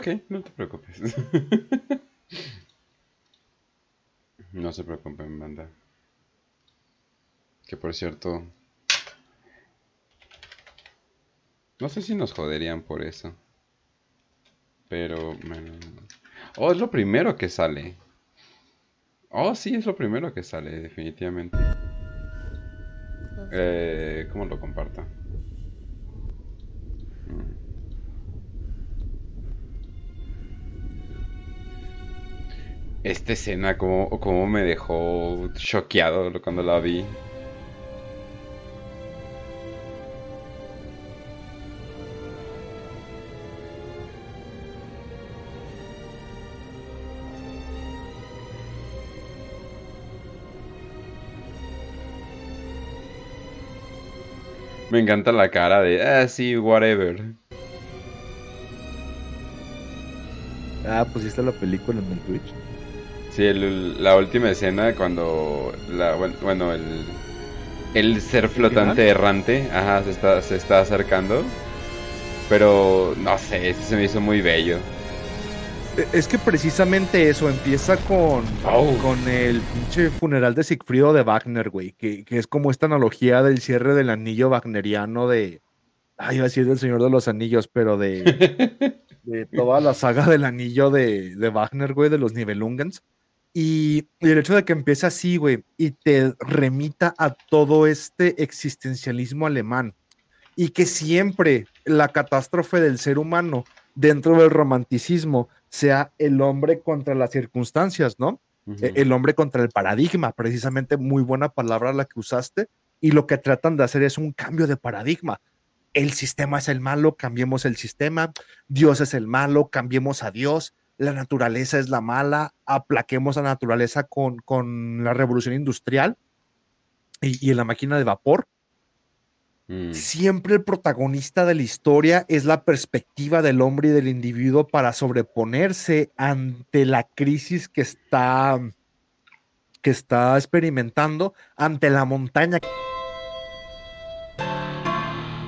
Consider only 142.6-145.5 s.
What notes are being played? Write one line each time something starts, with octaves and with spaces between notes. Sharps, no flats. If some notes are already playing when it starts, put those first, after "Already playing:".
C5 E5
D3 F#3 C5 C#5 A5
D#2 A#2 A3 F4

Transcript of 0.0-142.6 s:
Ok, no te preocupes. no se preocupen, banda. Que por cierto, no sé si nos joderían por eso. Pero, oh, es lo primero que sale. Oh, sí, es lo primero que sale, definitivamente. Eh, ¿Cómo lo comparto? Esta escena, como, como me dejó choqueado cuando la vi. Me encanta la cara de, ah, sí, whatever. Ah, pusiste la película en el Twitch. Sí, la última escena cuando, la, bueno, el, el ser flotante errante, ajá, se está, se está acercando. Pero, no sé, se me hizo muy bello. Es que precisamente eso empieza con, oh. con el pinche funeral de Sigfrido de Wagner, güey, que, es como esta analogía del cierre del anillo wagneriano de. Ay, iba a decir del Señor de los Anillos, pero de, de toda la saga del anillo de, de Wagner, güey, de los Nibelungans. Y, y, el hecho de que empiece así, güey, y te remita a todo este existencialismo alemán, y que siempre la catástrofe del ser humano dentro del romanticismo sea el hombre contra las circunstancias, ¿no? E, el hombre contra el paradigma, precisamente muy buena palabra la que usaste, y lo que tratan de hacer es un cambio de paradigma. El sistema es el malo, cambiemos el sistema, Dios es el malo, cambiemos a Dios, la naturaleza es la mala, aplaquemos a la naturaleza con, con la revolución industrial y, y en la máquina de vapor, Mm. Siempre el protagonista de la historia es la perspectiva del hombre y del individuo para sobreponerse ante la crisis que está, que está experimentando, ante la montaña